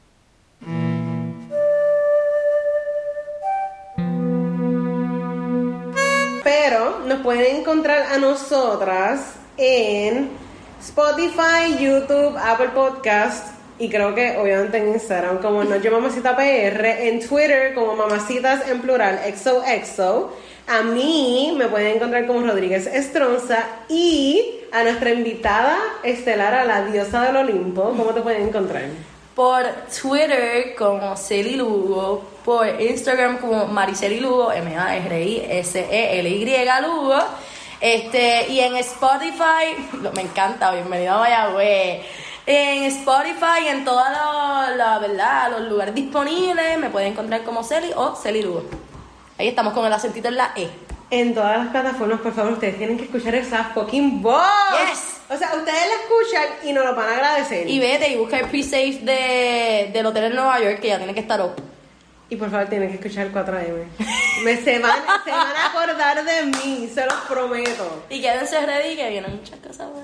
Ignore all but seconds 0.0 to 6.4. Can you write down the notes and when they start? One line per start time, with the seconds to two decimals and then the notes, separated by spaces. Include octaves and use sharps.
0.64 A#2 E3
1.51 D5
3.43 G5
3.98 F3 B3
5.96 C#5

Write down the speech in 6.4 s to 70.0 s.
Pero nos pueden encontrar a nosotras en Spotify, YouTube, Apple Podcast y creo que obviamente en Instagram como nos Mamacita PR, en Twitter como Mamacitas en plural, XOXO. A mí me pueden encontrar como Rodríguez Estronza y a nuestra invitada estelar, a la diosa del Olimpo, ¿cómo te pueden encontrar? Por Twitter como Celi Lugo, por Instagram como Mariceli Lugo, M-A-R-I-S-E-L-Y Lugo. Este, y en Spotify, me encanta, bienvenido a Mayagüez. En Spotify, en todos los, lugares disponibles, me pueden encontrar como Celi o Celi. Ahí estamos con el acentito en la E. En todas las plataformas, por favor, ustedes tienen que escuchar esa fucking voz. Yes. O sea, ustedes la escuchan y nos lo van a agradecer. Y vete y busca el pre-save de, del hotel en Nueva York, que ya tiene que estar up. Y por favor tienen que escuchar el 4AM. Me, se, van, se van a acordar de mí, se los prometo. Y quédense ready que vienen muchas cosas